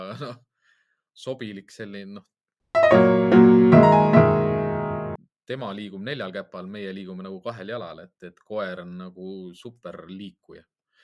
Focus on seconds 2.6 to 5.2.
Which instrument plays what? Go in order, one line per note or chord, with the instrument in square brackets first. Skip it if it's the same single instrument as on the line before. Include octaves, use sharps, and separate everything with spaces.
[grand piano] E5
D#5
A#2 F#3 A#3 C#5
A#2 F#3 A#3
D#3 G#3 E5
A#5
G#5
D#3 G#3 E5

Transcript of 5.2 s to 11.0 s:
tema liigub neljal käpal, meie liigume nagu kahel jalal, et, et koer on nagu superliikuja.